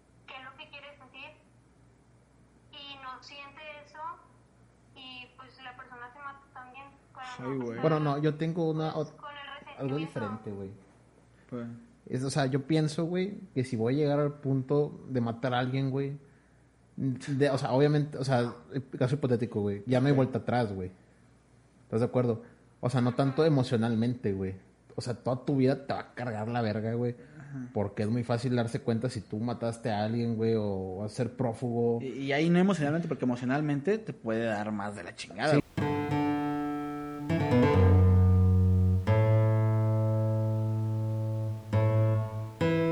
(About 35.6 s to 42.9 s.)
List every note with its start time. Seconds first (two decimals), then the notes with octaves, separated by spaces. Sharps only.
35.77 E3
35.81 D3
36.11 D3
37.29 E3
37.40 D3
37.51 B2
37.62 D3
37.73 F#2
39.07 A2
41.73 A2
42.61 E3